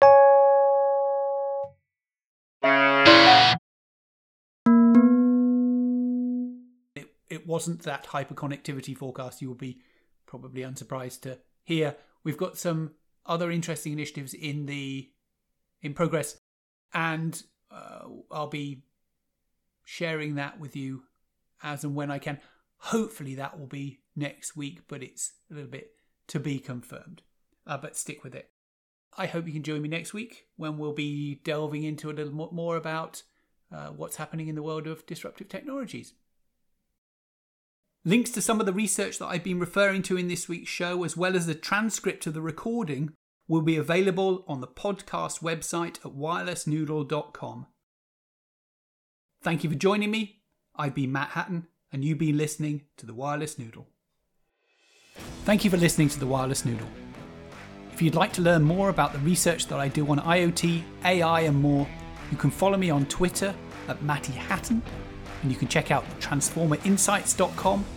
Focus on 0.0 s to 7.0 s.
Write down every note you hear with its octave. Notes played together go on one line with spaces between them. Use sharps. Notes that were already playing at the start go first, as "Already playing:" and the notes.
C#5 G#5
C#3 E5
A#2 E3 E4 D5 C6
F#5
A#3
B3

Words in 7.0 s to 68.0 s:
It it wasn't that hyperconnectivity forecast. You will be probably unsurprised to hear. We've got some other interesting initiatives in the in progress, and uh, I'll be sharing that with you as and when I can. Hopefully, that will be next week, but it's a little bit to be confirmed. Uh, but stick with it. I hope you can join me next week when we'll be delving into a little more about uh, what's happening in the world of disruptive technologies. Links to some of the research that I've been referring to in this week's show, as well as the transcript of the recording, will be available on the podcast website at wirelessnoodle.com. Thank you for joining me. I've been Matt Hatton, and you've been listening to The Wireless Noodle. Thank you for listening to The Wireless Noodle. If you'd like to learn more about the research that I do on IoT, AI, and more, you can follow me on Twitter at Matty Hatton, and you can check out transformainsights.com.